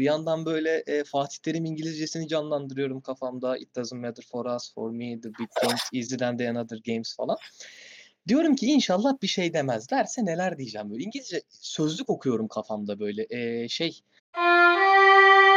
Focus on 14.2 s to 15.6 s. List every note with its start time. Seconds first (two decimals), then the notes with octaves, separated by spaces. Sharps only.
14.36 F4
14.78 G4